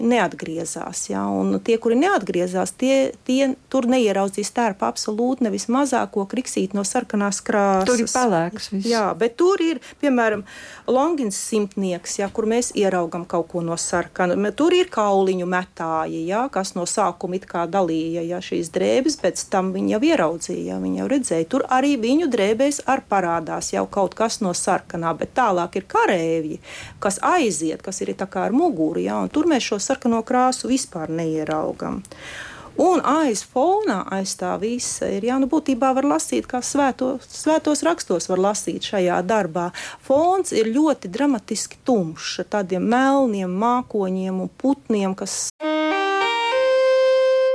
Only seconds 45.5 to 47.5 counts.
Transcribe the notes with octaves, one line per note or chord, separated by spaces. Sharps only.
D#4
G4
A#4
C5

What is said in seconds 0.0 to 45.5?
neatgriezās. Ja? Un tie, kuri neatgriezās, tie, tie tur neieraudzīs tērpu absolūti nevis mazāko kriksīt no sarkanās krāsas. Tur ir pelēks. Viss. Jā, bet tur ir, piemēram, Longins simtnieks, ja, kur mēs ieraugam kaut ko no sarkana. Tur ir kauliņu metāji, ja, kas no sākuma it kā dalīja ja, šīs drēbes, pēc tam viņi jau ieraudzīja, ja, viņi jau redzēja. Tur arī viņu drēbēs ar parādās jau kaut kas no sarkanā, bet tālāk ir karēvji, kas aiziet, kas ir tā kā ar muguru, ja, tur mēs šo sarkano krāsu vispār neieraugam. Un aiz fonā, aiz tā visa ir, jā, nu, būtībā var lasīt, kā svēto, svētos rakstos var lasīt šajā darbā. Fons ir ļoti dramatiski tumšs, ar tādiem melniem mākoņiem un putniem, kas